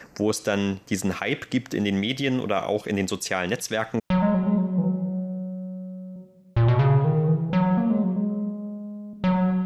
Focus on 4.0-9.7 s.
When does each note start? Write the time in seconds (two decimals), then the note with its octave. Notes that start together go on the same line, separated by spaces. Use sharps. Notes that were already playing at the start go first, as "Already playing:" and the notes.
4.10 F#3
4.22 G#3
4.34 F#3
4.46 G#3
4.58 F#3
4.78 E3
4.84 F#3
6.56 A#2
6.68 B2
6.79 C#3
7.04 D#3
7.28 E3
7.53 F#3
7.77 A#3
7.90 G#3
8.04 F#3
8.16 G#3
9.24 F#3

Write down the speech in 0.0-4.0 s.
wo es dann diesen Hype gibt in den Medien oder auch in den sozialen Netzwerken